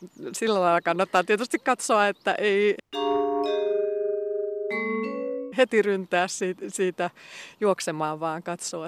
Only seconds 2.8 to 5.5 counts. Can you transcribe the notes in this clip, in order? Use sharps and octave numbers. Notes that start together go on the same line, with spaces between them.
D4 G4 G#4 F5 A#5 C#6
G4 G#4 D#5
G#3 A#3 A4 C#6
C#4 B4 C#5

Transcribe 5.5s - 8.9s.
heti ryntää siitä, siitä juoksemaan, vaan katsoa,